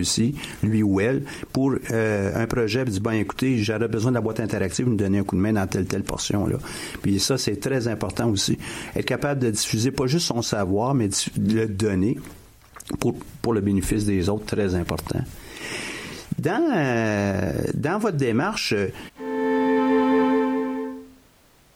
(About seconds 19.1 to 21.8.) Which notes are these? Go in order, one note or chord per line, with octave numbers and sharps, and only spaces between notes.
C4 A4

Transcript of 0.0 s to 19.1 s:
aussi, lui ou elle, pour euh, un projet, puis bon, écoutez, j'aurais besoin de la boîte interactive, me donner un coup de main dans telle, telle portion, là. Puis ça, c'est très important aussi. Être capable de diffuser pas juste son savoir, mais de le donner pour, pour le bénéfice des autres, très important. Dans, euh, dans votre démarche, euh,